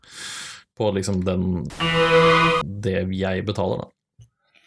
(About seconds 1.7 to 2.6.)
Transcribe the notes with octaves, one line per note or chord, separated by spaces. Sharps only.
E3 B4 C6 D#6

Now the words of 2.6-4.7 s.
det jeg betaler, da.